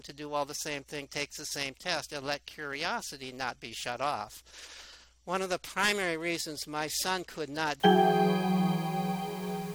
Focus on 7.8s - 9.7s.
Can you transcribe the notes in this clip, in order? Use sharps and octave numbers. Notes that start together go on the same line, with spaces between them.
E3 F#3 G#4 G5 G7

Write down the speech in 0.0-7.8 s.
to do all the same thing, takes the same test and let curiosity not be shut off one of the primary reasons my son could not